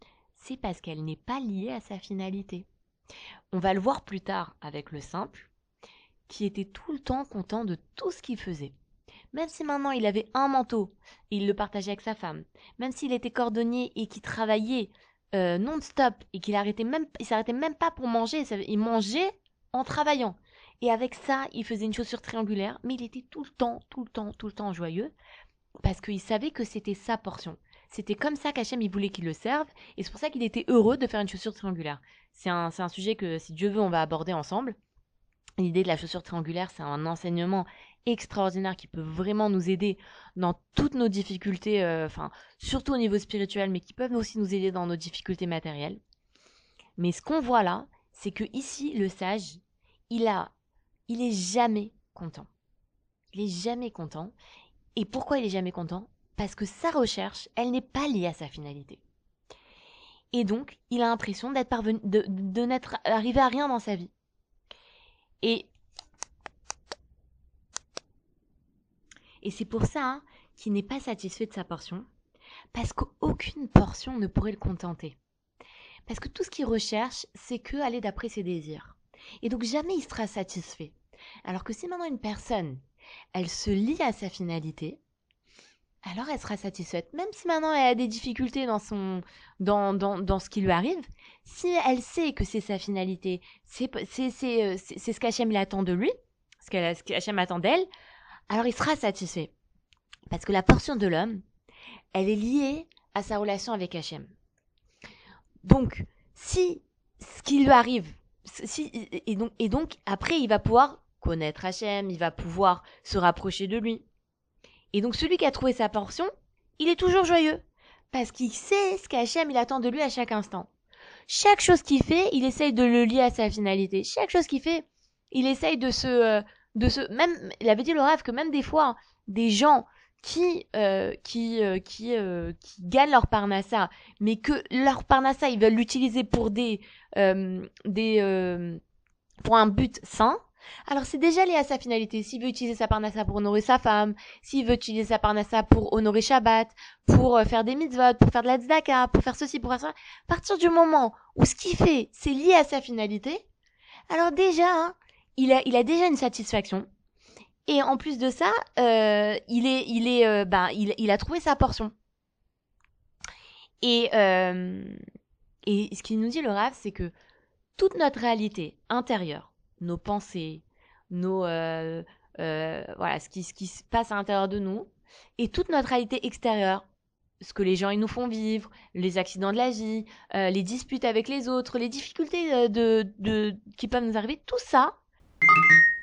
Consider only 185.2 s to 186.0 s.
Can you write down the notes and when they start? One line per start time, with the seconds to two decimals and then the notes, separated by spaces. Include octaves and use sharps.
185.42 C7
185.49 D#6
185.56 E7
185.63 C7
185.70 A#6